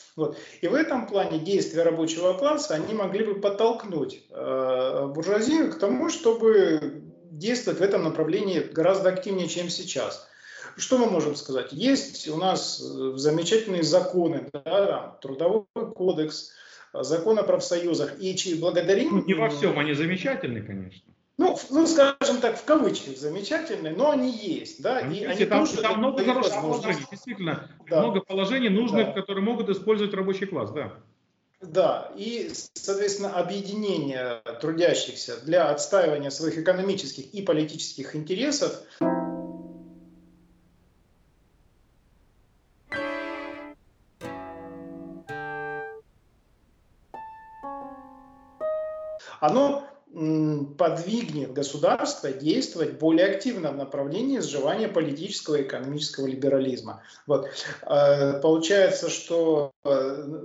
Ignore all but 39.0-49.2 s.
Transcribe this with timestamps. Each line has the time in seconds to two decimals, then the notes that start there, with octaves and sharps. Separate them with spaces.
39.01 F3 C4 D#4 E4
42.92 D4 E4 G#4 C#5 G6 B6
44.21 F#2 E3 C#4
45.29 D3 G5
47.14 A5
47.63 C#4
47.81 C4
48.61 D#5